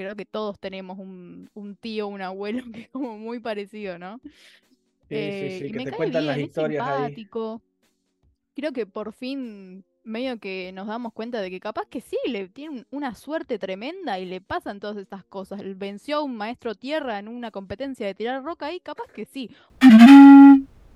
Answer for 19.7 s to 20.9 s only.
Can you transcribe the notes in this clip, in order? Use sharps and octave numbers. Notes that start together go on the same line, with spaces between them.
C4
A3
A#3
C#4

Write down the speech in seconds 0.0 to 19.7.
Creo que todos tenemos un, un tío, un abuelo que es como muy parecido, ¿no? Sí, Eh, sí, sí, y que me te cae cuentan las bien, es historias ahí. simpático. Creo que por fin medio que nos damos cuenta de que capaz que sí, le tiene un- una suerte tremenda y le pasan todas estas cosas. Venció a un maestro tierra en una competencia de tirar roca y capaz que sí.